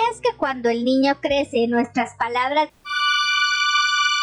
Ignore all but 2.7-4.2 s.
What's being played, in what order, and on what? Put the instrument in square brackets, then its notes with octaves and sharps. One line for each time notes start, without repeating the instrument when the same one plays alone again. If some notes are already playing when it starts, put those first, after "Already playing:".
[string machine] D6 F#6